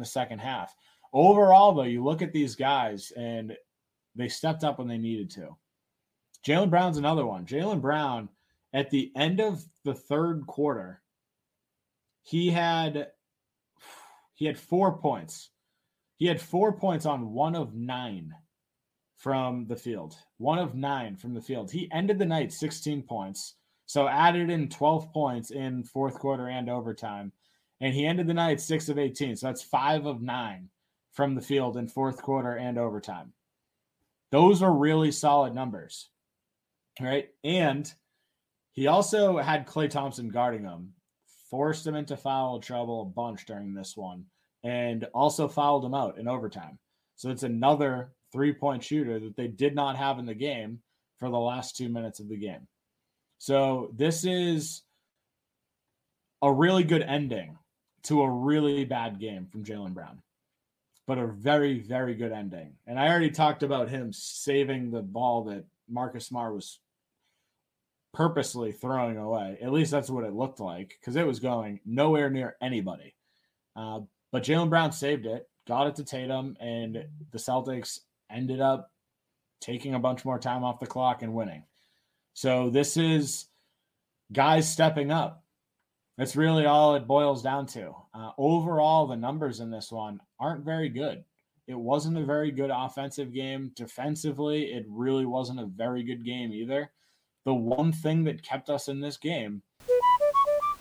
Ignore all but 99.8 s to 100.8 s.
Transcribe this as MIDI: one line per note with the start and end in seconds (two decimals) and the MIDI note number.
99.89 100.02 71
100.02 100.15 83
100.20 100.30 74
100.34 100.45 85
100.46 100.61 74
100.61 100.72 86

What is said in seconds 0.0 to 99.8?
second half. Overall, though, you look at these guys and they stepped up when they needed to. Jaylen Brown's another one. Jaylen Brown, at the end of the third quarter, he had he had four points. He had four points on one of nine from the field. One of nine from the field. He ended the night 16 points. So added in 12 points in fourth quarter and overtime. And he ended the night six of 18. So that's five of nine from the field in fourth quarter and overtime. Those are really solid numbers. Right. And he also had Klay Thompson guarding him forced him into foul trouble a bunch during this one, and also fouled him out in overtime. So it's another three point shooter that they did not have in the game for the last two minutes of the game. So this is a really good ending to a really bad game from Jaylen Brown, but a very, very good ending. And I already talked about him saving the ball that Marcus Smart was purposely throwing away. At least that's what it looked like because it was going nowhere near anybody. Uh, but Jaylen Brown saved it, got it to Tatum, and the Celtics ended up taking a bunch more time off the clock and winning. So this is guys stepping up. That's really all it boils down to. Uh, overall, the numbers in this one aren't very good. It wasn't a very good offensive game. Defensively, it really wasn't a very good game either the one thing that kept us in this game